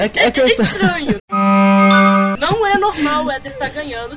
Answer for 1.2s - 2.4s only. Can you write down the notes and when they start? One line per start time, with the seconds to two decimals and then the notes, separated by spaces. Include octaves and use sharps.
1.32 G3 D#6
1.91 D6 F#6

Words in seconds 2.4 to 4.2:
Não é normal o Éder tá ganhando.